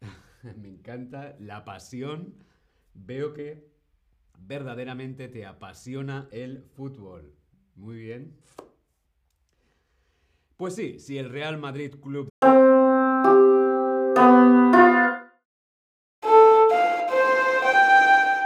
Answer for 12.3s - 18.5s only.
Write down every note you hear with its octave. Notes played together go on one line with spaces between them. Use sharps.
C4
G4
B3
F4
A4
F5
C5
G5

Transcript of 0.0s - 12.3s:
me encanta la pasión. Veo que verdaderamente te apasiona el fútbol. Muy bien. Pues sí, si el Real Madrid Club